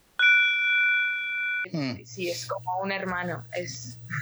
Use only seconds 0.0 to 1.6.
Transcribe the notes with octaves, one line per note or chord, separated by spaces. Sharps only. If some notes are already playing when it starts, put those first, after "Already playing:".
F#6 D7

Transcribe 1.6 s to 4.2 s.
Eh, Mm. Sí, es como un hermano. Es